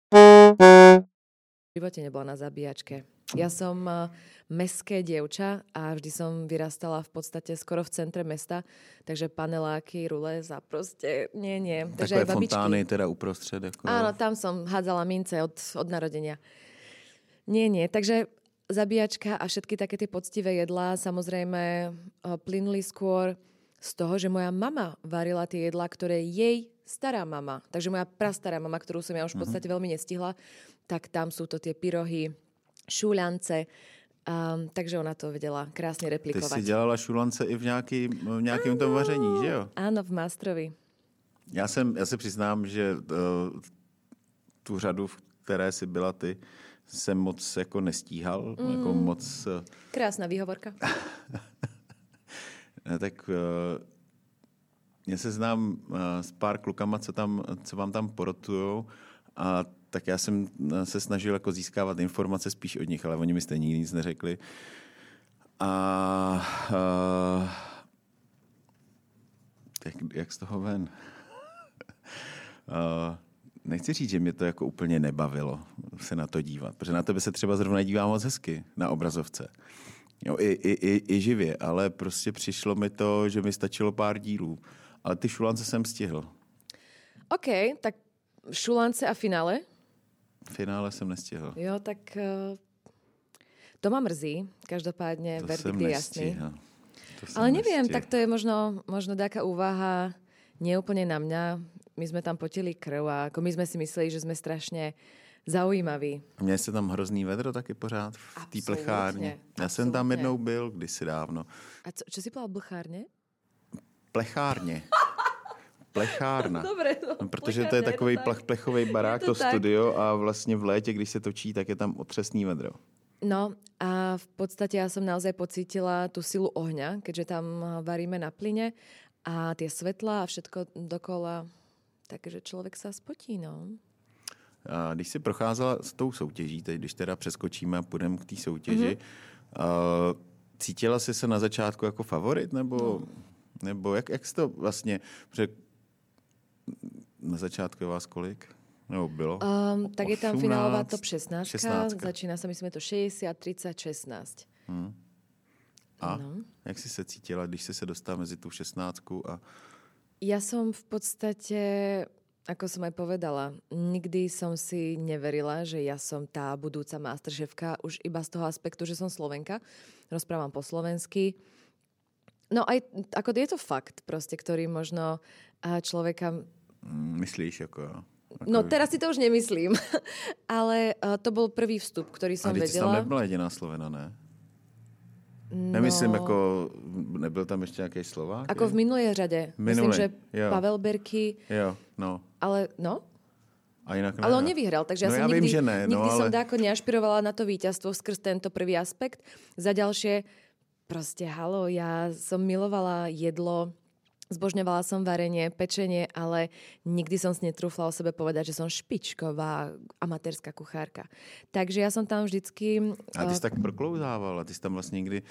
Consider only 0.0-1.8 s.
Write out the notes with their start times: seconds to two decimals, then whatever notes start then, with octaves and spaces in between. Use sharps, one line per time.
0.14 G#3
0.60 F#3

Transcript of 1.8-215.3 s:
živote nebola na zabíjačke. Ja som uh, mestské dievča a vždy som vyrastala v podstate skoro v centre mesta, takže paneláky, rulez a proste nie, nie. Takže Takové aj babičky. fontány teda uprostred. Ako... Áno, tam som hádzala mince od, od narodenia. Nie, nie. Takže zabíjačka a všetky také tie poctivé jedlá samozrejme uh, plynuli skôr z toho, že moja mama varila tie jedlá, ktoré jej stará mama, takže moja prastará mama, ktorú som ja už v podstate veľmi nestihla, tak tam sú to tie pyrohy, šúľance, Um, takže ona to vedela krásně replikovat. Ty si dělala šulance i v, nějaký, v nějakém ano, tom vaření, že jo? Ano, v Mástrovi. Já, jsem, já se přiznám, že uh, tu řadu, v které si byla ty, jsem moc jako nestíhal. Mm. Jako moc... Uh... Krásná výhovorka. tak uh, já se znám uh, s pár klukama, co, tam, co vám tam porotujou a tak já jsem se snažil jako získávat informace spíš od nich, ale oni mi stejně nic neřekli. A uh, jak, jak z toho ven? uh, nechci říct, že mě to jako úplně nebavilo se na to dívat, protože na tebe se třeba zrovna dívám moc hezky na obrazovce. Jo, i, i, i, I živě, ale prostě přišlo mi to, že mi stačilo pár dílů. Ale ty šulance jsem stihl. OK, tak šulance a finále? Finále jsem nestihl. Jo, tak uh, to ma mrzí. Každopádne To verdikt je jasný. Ale neviem, nestihl. tak to je možno, možno taká úvaha neúplne na mňa. My sme tam potili krv a ako my sme si mysleli, že sme strašne zaujímaví. Měli jste tam hrozný vedro taky pořád v té Absolutně, plechárně. Já jsem tam absolutně. jednou byl kdysi dávno. A co, čo si povedal blchárne? Plechárně. Plechárna. Dobre, no, No, protože to je takový tak. plech, plechový barák, Je to, to tak. studio a vlastně v létě, když se točí, tak je tam otřesný vedro. No a v podstate ja som naozaj pocítila tú silu ohňa, keďže tam varíme na plyne a tie svetla a všetko dokola. Takže človek sa spotí, no. A když si procházela s tou soutěží, teď když teda přeskočíme a půjdeme k té soutěži, mm-hmm. uh, cítila jsi se na začátku jako favorit, nebo, no. nebo jak, jak jsi to vlastně, protože na začátku je vás kolik? Nebo bylo? Um, tak je tam 18, finálová top 16. 16. Začína sa, myslím, je to 60, 30, 16. A no. jak jsi se cítila, když jsi se dostala mezi tu 16 a Ja som v podstate, ako som aj povedala, nikdy som si neverila, že ja som tá budúca masterchefka, už iba z toho aspektu, že som Slovenka, rozprávam po slovensky. No aj, ako je to fakt proste, ktorý možno a človeka myslíš jako jo? Jako, No teraz si to už nemyslím, ale uh, to bol prvý vstup, ktorý a som teď jsi tam vedela. nebyla jediná Slovena, ne? No, Nemyslím jako, nebyl tam ještě nějaký Slovák? Ako v minulej řade. Myslím, Minulej, že jo. Pavel Berky, Jo, no. ale no, A jinak Ale on ne. nevyhral, takže ja no, som já nikdy, vím, že ne, nikdy no, ale... som dáko neašpirovala na to víťazstvo skrz tento prvý aspekt. Za ďalšie, proste halo, ja som milovala jedlo, zbožňovala som varenie, pečenie, ale nikdy som si netrúfla o sebe povedať, že som špičková amatérska kuchárka. Takže ja som tam vždycky... A ty eh, jsi tak proklouzávala, ty jsi tam vlastně nikdy...